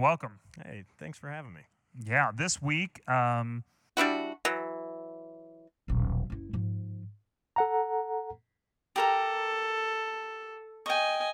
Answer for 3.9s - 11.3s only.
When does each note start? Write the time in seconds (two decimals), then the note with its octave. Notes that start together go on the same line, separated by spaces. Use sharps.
3.97 G3 D4 E4 F#4
4.45 E3 F#3
5.88 D#1 B1
6.30 F#1 E4
6.53 G#2 F3
7.56 A4 F#5 A#5
8.96 G4 A4 A#4 A#5
10.86 D#5 G5 G#5 C#6